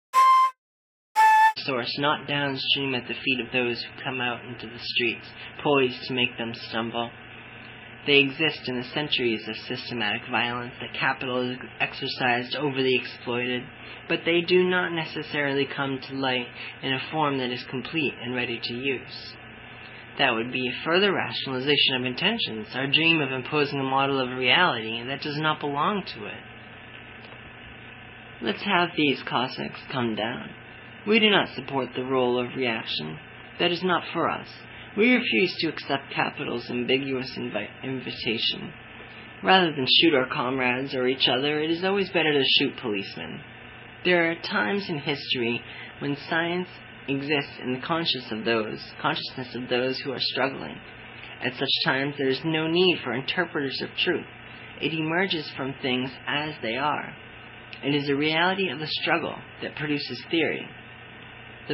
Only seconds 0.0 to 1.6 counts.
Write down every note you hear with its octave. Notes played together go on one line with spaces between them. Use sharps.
C6
A5